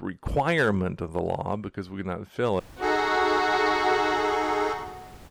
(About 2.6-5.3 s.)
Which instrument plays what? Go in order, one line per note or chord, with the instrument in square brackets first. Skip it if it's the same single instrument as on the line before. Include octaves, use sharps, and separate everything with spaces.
[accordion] D#4 G#4 A4 [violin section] F#4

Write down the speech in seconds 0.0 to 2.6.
requirement of the law because we cannot fill